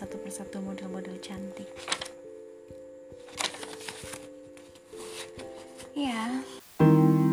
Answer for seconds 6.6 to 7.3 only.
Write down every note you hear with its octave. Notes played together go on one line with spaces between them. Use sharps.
D#3 G3 C4 E4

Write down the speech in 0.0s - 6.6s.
satu persatu model-model cantik. Ya,